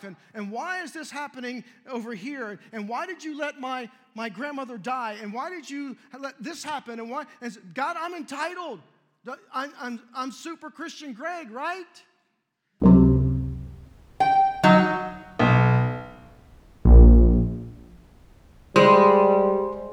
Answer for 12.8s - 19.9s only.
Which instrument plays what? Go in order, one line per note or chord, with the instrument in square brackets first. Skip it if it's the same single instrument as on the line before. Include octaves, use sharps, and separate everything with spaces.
[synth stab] C#2 F#2 C3
[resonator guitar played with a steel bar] G5
F#3 D#4
[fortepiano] B1
[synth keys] A#1
[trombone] G3 [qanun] G#3 [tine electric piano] C5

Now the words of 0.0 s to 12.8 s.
And, and why is this happening over here? And why did you let my, my grandmother die? And why did you let this happen? And why? And God, I'm entitled. I'm, I'm, I'm super Christian Greg, right?